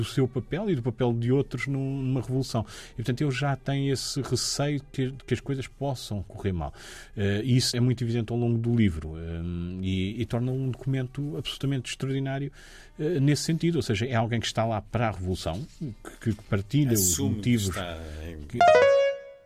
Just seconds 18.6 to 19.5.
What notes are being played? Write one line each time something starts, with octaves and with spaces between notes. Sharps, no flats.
F5
D#5
B4
C#5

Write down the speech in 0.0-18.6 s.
seu papel e do papel de outros numa revolução. E, portanto, ele já tem esse receio que, que as coisas possam correr mal. Uh, e isso é muito evidente ao longo do livro uh, e, e, torna um documento absolutamente extraordinário uh, nesse sentido. Ou seja, é alguém que está lá para a revolução, que, que partilha Assume os motivos. Que